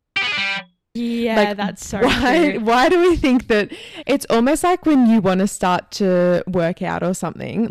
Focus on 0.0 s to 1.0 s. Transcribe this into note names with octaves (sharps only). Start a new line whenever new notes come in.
G4
B3
G#4
D4
G3